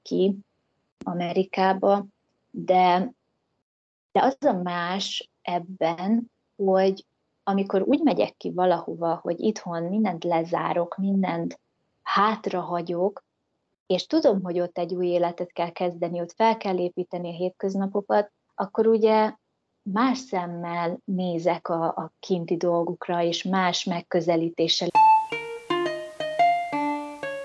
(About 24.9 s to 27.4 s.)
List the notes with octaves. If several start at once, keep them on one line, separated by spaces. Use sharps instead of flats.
A5
A#4
F4
D#5
D#5
F5
D4
C#5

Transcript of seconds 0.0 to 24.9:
ki Amerikába, de De az a más ebben, hogy amikor úgy megyek ki valahova, hogy itthon mindent lezárok, mindent hátrahagyok, és tudom, hogy ott egy új életet kell kezdeni, ott fel kell építeni a hétköznapokat, akkor ugye más szemmel nézek a, a kinti dolgokra, és más megközelítéssel